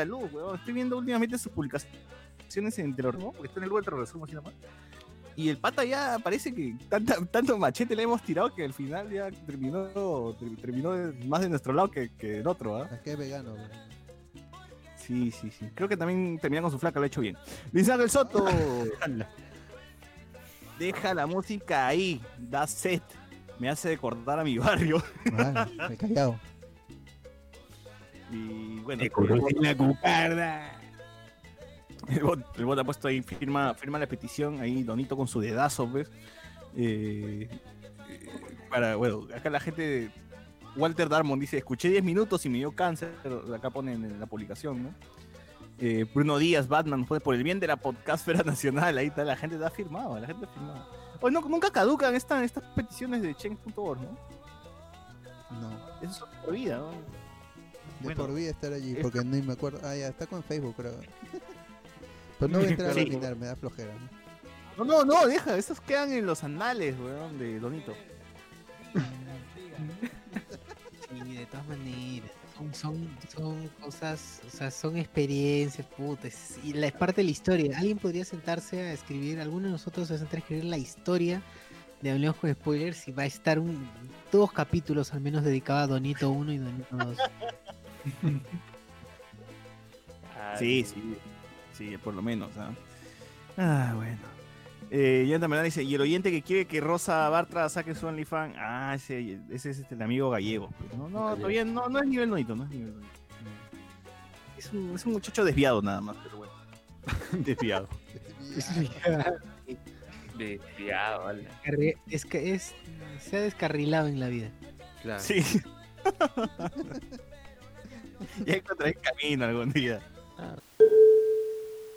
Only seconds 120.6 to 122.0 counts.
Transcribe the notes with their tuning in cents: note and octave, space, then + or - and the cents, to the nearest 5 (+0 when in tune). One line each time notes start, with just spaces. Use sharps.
A4 -10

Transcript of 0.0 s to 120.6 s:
la luz, weón. Estoy viendo últimamente sus publicaciones en terrorismo, porque está en el lugar de terrorismo, así nomás. Y el pata ya parece que tanta- tanto machete le hemos tirado que al final ya terminó, ter- terminó más de nuestro lado que, que del otro, ¿ah? Es que es vegano, weón. Sí, sí, sí. Creo que también termina con su flaca, lo ha hecho bien. Luis Ángel Soto. Deja la música ahí. Da set. Me hace recordar a mi barrio. Ah, me he callado. Y bueno, la cucarda. El bot, el bot ha puesto ahí, firma, firma la petición, ahí Donito con su dedazo, pues. Eh, eh, para, bueno, acá la gente de Walter Darmon dice, escuché 10 minutos y me dio cáncer, acá ponen en la publicación, ¿no? Eh, Bruno Díaz, Batman, fue por el bien de la podcastfera nacional, ahí está, la gente está firmado, la gente ha firmado. Oye, no, nunca caducan estas, estas peticiones de change.org, ¿no? No. Eso es por vida, ¿no? De Bueno, por vida estar allí, porque ni me acuerdo. Ah, ya, está con Facebook, creo. Pero no voy a entrar a opinar, me da flojera. ¿no? No, no, no, deja, estos quedan en los anales, weón, de Donito. De todas maneras. Son, son, son cosas, o sea, son experiencias, puta. es- Y la, es parte de la historia. Alguien podría sentarse a escribir, alguno de nosotros se va a sentar a escribir la historia de Hablemos con Spoilers y va a estar un, dos capítulos al menos dedicados a Donito 1 y Donito 2. Sí, sí, sí, por lo menos. ¿ah? Ah, bueno. Eh, Yanta dice, y el oyente que quiere que Rosa Bartra saque su OnlyFans, ah, ese, ese es este, el amigo gallego. pues, No, no, todavía no, no es nivel nonito, no es nivel nonito. Es un, es un muchacho desviado nada más, pero bueno. desviado. Desviado, vale. Es que es, se ha descarrilado en la vida. Claro. Sí. ya encontraré el camino algún día.